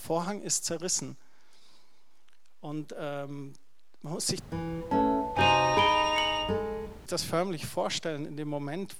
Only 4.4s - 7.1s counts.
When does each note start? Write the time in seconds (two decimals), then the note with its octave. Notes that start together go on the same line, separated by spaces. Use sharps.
4.52 E3
4.91 A3 C#4 B4 A5
5.37 C3 D#4 F#4 C5 G#5 G6 D#7 F7
5.77 G#4 B5 D7 G7
6.16 C#7 F#7
6.48 G#3 A4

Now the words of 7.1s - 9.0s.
das förmlich vorstellen, in dem Moment,